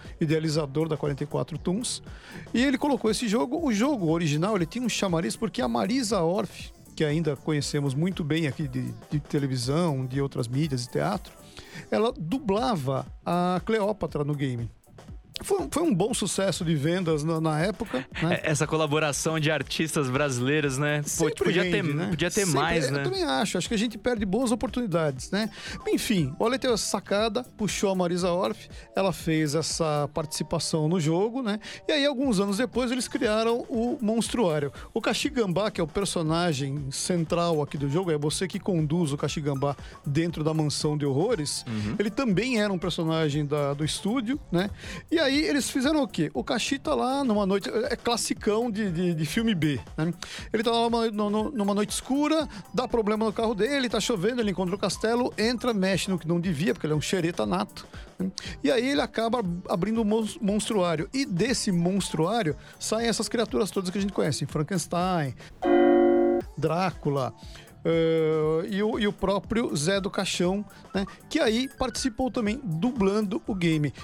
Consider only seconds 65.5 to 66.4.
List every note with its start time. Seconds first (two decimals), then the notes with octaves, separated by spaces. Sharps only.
65.62 B3 D4 F4 C#5 F5 F#5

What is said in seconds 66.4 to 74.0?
Drácula. Uh, e, o, e, o, próprio Zé do Caixão, né? Que aí participou também dublando o game.